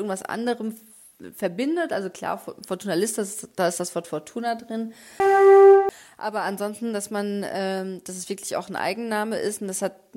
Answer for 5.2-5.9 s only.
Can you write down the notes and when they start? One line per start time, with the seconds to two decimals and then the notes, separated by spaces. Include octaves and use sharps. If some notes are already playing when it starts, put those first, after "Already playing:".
Already playing: G4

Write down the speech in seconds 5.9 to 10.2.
Aber ansonsten, dass man, ähm, dass es wirklich auch ein Eigenname ist und das hat